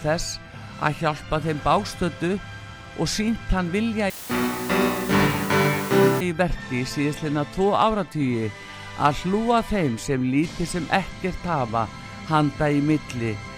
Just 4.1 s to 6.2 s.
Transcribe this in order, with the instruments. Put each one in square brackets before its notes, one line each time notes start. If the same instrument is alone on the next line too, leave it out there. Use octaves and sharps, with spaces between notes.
[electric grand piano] B1 B2 B3
B1 B2 G3
A1 G2 D3 G3
G2 D3 G3
C3 E3 G3 D4